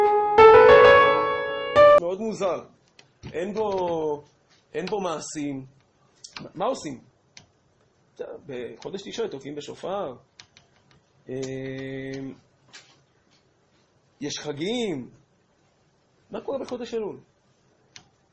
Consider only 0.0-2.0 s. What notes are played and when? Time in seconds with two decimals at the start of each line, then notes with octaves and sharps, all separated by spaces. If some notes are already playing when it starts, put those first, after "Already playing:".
Already playing: G#4
0.38 A4
0.54 B4
0.69 C#5
0.84 C#5
1.76 D5